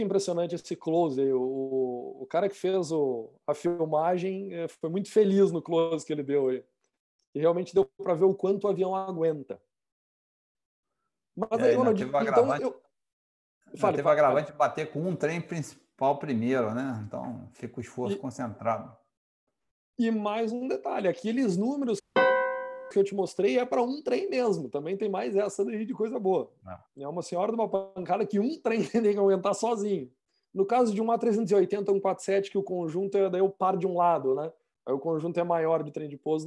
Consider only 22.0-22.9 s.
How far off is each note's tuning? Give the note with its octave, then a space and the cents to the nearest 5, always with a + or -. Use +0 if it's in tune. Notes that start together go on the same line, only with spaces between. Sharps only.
C5 +0 F#5 +35 B5 +0